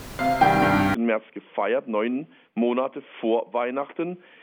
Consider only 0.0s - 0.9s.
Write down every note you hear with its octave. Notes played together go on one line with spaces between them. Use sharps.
C3 F5
D#3 G3 G5
G2